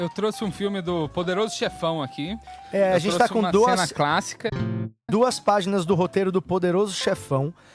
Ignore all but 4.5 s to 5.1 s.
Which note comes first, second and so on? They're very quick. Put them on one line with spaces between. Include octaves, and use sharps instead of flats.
C3 F3 A2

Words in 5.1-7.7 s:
duas páginas do roteiro do Poderoso Chefão